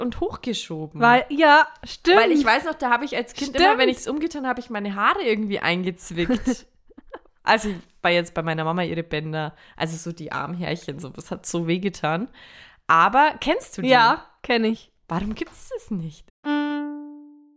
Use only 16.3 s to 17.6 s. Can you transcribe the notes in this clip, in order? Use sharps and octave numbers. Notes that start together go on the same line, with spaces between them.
D4